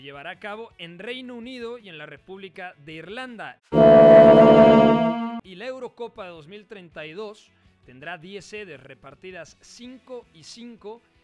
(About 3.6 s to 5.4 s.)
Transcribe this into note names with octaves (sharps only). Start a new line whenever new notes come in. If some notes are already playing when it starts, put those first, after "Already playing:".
D2 E3 A#3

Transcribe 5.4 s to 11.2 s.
Y la Eurocopa de 2032 tendrá 10 sedes repartidas 5 y 5